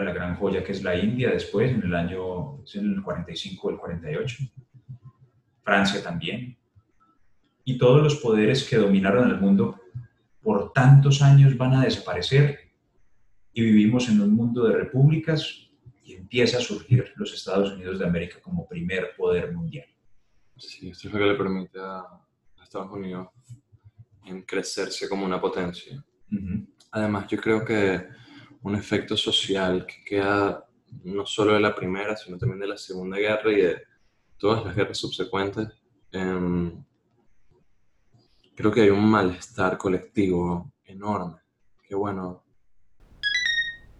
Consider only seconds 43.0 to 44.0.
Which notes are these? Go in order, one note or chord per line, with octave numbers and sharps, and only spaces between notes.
G#6
B6
A#6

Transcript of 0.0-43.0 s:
la gran joya que es la India después, en el año en el 45 o el 48, Francia también, y todos los poderes que dominaron el mundo por tantos años van a desaparecer y vivimos en un mundo de repúblicas y empieza a surgir los Estados Unidos de América como primer poder mundial. Sí, esto es lo que le permite a Estados Unidos en crecerse como una potencia. Además, yo creo que un efecto social que queda no solo de la primera, sino también de la segunda guerra y de todas las guerras subsecuentes, eh, creo que hay un malestar colectivo enorme, que bueno,